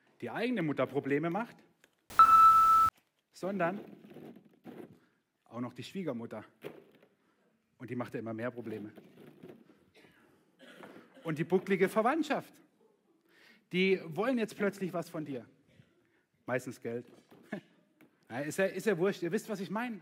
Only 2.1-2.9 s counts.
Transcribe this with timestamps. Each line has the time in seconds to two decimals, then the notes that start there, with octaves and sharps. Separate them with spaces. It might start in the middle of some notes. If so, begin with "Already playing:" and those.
2.19 E6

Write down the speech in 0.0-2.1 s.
die eigene Mutter Probleme macht,